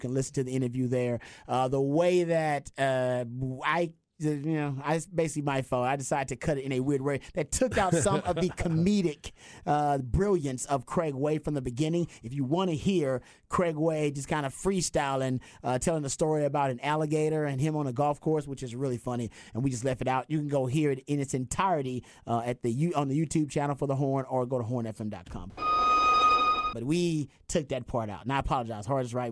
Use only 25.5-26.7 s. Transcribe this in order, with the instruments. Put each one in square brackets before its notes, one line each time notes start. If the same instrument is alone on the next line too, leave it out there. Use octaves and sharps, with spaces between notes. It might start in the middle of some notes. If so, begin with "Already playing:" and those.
[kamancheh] D#6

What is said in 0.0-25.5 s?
can listen to the interview there. Uh, the way that uh, I you know, I, it's basically my fault. I decided to cut it in a weird way that took out some of the comedic uh, brilliance of Craig Way from the beginning. If you want to hear Craig Way just kind of freestyling, uh, telling the story about an alligator and him on a golf course, which is really funny, and we just left it out. You can go hear it in its entirety uh, at the on the YouTube channel for the Horn, or go to hornfm.com.